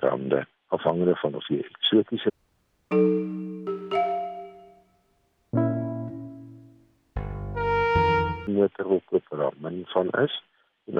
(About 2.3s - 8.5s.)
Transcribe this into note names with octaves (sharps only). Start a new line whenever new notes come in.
F#3 D#4 A4
G4
G4 E5 F5
A#2 C#4 E4
G1
A#4
F2 D#3 E3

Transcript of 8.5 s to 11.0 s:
motor wil koop wat daar min van is en